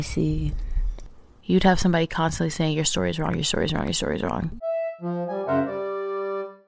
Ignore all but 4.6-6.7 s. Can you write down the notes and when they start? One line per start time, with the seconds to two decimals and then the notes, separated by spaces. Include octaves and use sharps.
4.62 E5
5.01 F3
5.29 G3 G#5
5.47 F#2 C#3 A#4 C5 E5 F#5
5.66 G3 D5